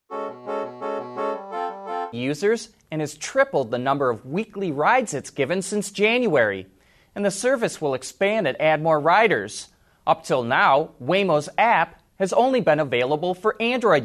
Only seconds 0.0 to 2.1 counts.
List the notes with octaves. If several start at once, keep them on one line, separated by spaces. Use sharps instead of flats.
G#3 C#4 F#4 A4
B2
G#3 C#4 F#4 A4
B2
G#3 C#4 F#4 A4
B2
G#3 C#4 F#4 A4
G3
C4 F4 A4
G3
C4 F4 A4